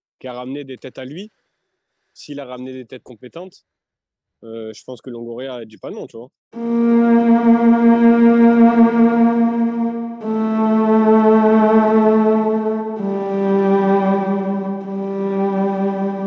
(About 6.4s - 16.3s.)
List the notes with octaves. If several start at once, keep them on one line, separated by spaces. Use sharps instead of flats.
A#3
A3
G3
G3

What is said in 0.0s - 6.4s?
qui a ramené des têtes à lui. S'il a ramené des têtes compétentes, heu, je pense que Longoria a dit pas non, tu vois?